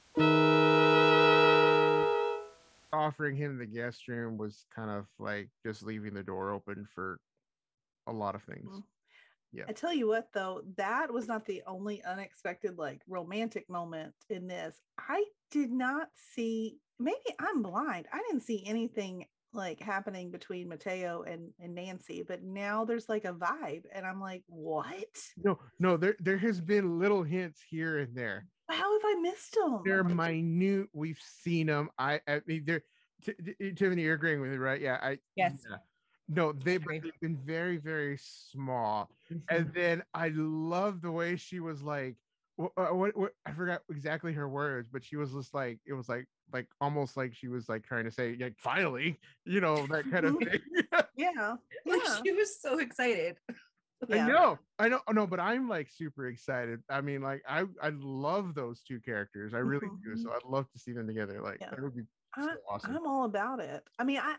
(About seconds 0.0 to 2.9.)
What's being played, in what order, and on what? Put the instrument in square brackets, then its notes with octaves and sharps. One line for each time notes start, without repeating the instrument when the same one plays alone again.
[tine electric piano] D#3 D#4 [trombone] G#4 [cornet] A#4 [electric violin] B4 E5